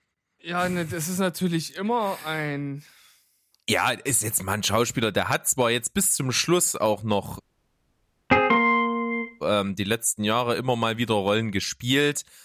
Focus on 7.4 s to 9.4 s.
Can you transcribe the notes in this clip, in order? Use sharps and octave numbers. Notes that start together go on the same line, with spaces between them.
C4 G#4
A#3 C6